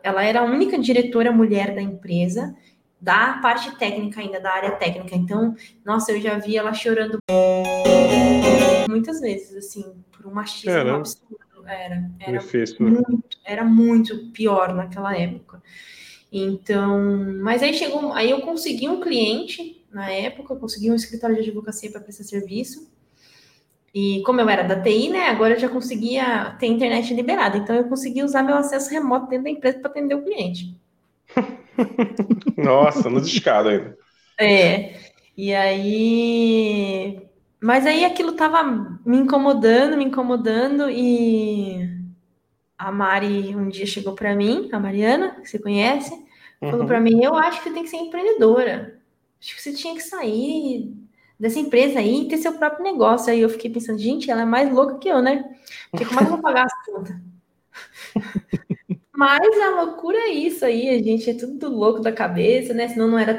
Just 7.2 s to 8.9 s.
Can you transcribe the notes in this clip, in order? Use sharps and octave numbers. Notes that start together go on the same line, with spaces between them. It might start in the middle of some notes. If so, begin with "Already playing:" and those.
F#3
G#5
C3 F#3 A#3 C#4 G#4
E2 B2 G#4 D#5 A#5
A1 A#2 G3 G#3 F#4 C5
G4 C#5 D#5 F#5 G#5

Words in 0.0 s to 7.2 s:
ela era a única diretora mulher da empresa, da parte técnica ainda, da área técnica. Então, nossa, eu já vi ela chorando